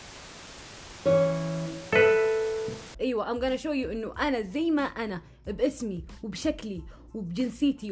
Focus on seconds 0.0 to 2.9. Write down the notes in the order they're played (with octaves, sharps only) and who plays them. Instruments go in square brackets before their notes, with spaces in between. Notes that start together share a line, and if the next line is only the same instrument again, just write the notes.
[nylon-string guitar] E3 C#4 C#5
[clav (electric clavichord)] A4 B4 [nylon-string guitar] E5